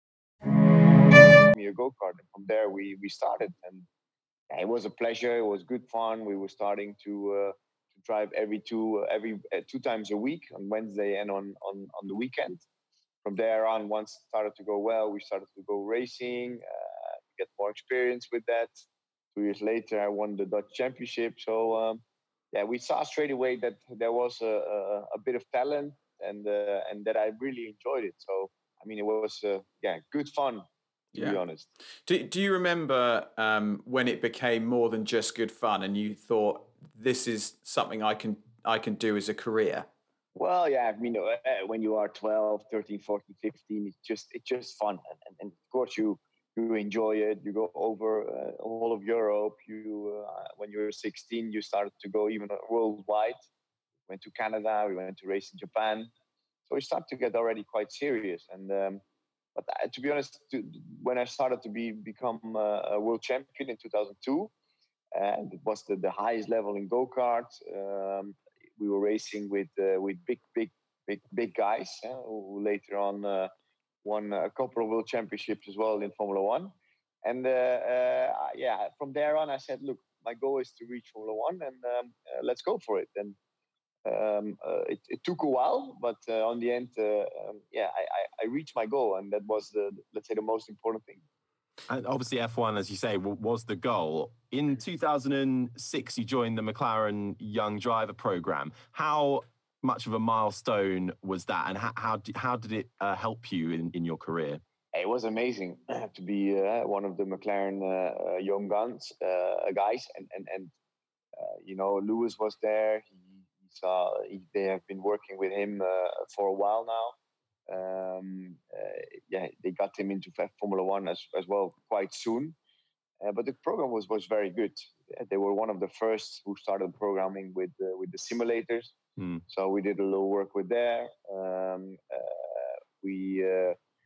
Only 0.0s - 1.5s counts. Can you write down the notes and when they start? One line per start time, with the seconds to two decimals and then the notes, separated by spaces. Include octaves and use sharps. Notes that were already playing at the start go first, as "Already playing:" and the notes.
0.43 C#3 E3 G#3
1.13 D5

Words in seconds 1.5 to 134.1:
me a go kart, and from there we we started. And yeah, it was a pleasure. It was good fun. We were starting to uh, to drive every two every two times a week on Wednesday and on on on the weekend. From there on, once it started to go well, we started to go racing get more experience with that. Two years later, I won the Dutch Championship. So um, yeah, we saw straight away that there was a, a, a bit of talent and uh, and that I really enjoyed it. So I mean, it was uh, yeah, good fun. To yeah. be honest, do do you remember um, when it became more than just good fun, and you thought this is something I can I can do as a career? Well, yeah, I mean, uh, when you are 12, 13, 14, 15, it's just it's just fun, and, and of course you you enjoy it. You go over uh, all of Europe. You, uh, when you were 16, you started to go even worldwide. Went to Canada. We went to race in Japan. So we started to get already quite serious. And um, but uh, to be honest, to, when I started to be become uh, a world champion in 2002, and it was the, the highest level in go kart. Um, we were racing with uh, with big, big, big, big guys who later on uh, won a couple of world championships as well in Formula One. And uh, uh, yeah, from there on, I said, look, my goal is to reach Formula One, and um, uh, let's go for it. And um, uh, it, it, took a while, but uh, on the end, uh, um, yeah, I, I, I, reached my goal, and that was the let's say the most important thing. And obviously, F1, as you say, was the goal. In 2006, you joined the McLaren Young Driver Program. How much of a milestone was that, and how how did, how did it uh, help you in, in your career? It was amazing to be uh, one of the McLaren uh, uh young guns uh, guys, and and and uh, you know Lewis was there. He, he saw he, they have been working with him for a while now. Um, yeah, they got him into Formula One as as well quite soon. but the program was was very good. They were one of the first who started programming with with the simulators Mm. So we did a little work with there. Um, uh, we uh,